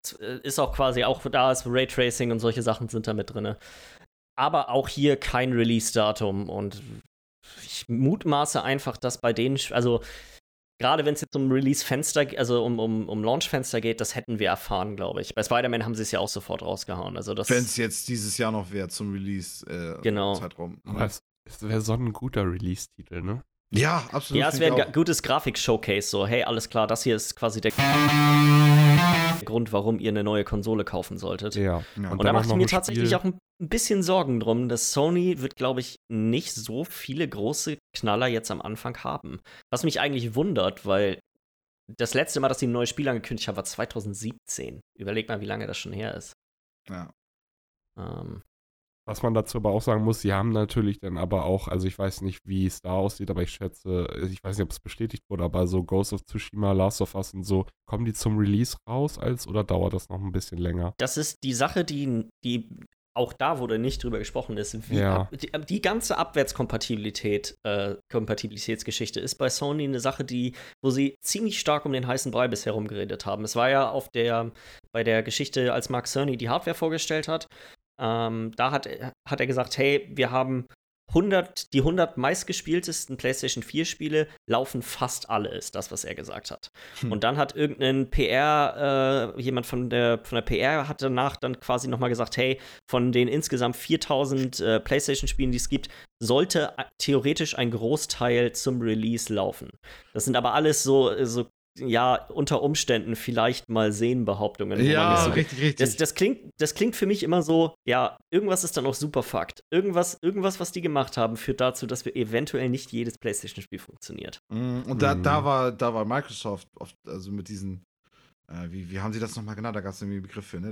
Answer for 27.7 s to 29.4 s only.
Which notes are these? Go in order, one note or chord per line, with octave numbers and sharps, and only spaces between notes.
C#3
D3
D3
F3
E3